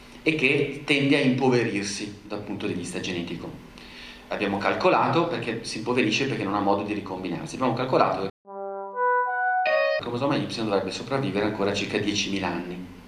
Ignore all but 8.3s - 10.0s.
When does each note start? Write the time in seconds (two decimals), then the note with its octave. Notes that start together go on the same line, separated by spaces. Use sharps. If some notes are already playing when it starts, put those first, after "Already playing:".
8.47 G3
8.95 B4
9.27 F#5
9.67 C#5 D#5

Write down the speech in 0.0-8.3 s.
e che tende a impoverirsi dal punto di vista genetico. Abbiamo calcolato, perché si impoverisce perché non ha modo di ricombinarsi, abbiamo calcolato che il